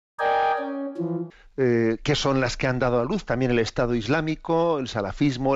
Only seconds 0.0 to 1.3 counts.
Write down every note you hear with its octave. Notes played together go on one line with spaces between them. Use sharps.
A#4 D5 D#5 G5 G#5
C#4
E3 F3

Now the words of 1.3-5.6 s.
eh, que son las que han dado a luz también el Estado Islámico, el salafismo,